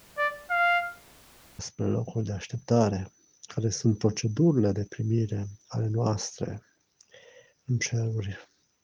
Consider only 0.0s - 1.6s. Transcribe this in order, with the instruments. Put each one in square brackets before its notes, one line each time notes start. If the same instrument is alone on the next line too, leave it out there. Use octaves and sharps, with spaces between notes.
[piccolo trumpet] D5
F5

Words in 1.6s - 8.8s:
spre locul de așteptare, care sunt procedurile de primire ale noastre în ceruri.